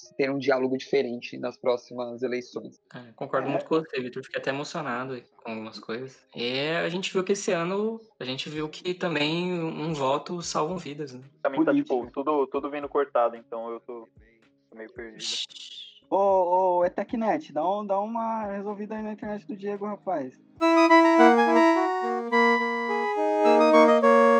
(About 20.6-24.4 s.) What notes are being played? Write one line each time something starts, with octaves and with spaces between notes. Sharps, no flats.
E4 E6
D#6
E4 B5
A#5
A#3 F#5
G#5
E4
A#5
F#4
A#3
A#3 B5
A#3
G#4
D#4
A#3 E6
D#6
A#3 C#6
D#5
A#3 C#5